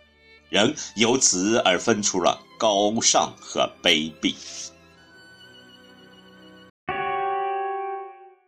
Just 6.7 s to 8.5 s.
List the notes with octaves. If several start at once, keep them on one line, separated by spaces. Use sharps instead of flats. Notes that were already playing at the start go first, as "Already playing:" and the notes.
F#4 G4 C#5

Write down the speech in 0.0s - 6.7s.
人由此而分出了高尚和卑鄙。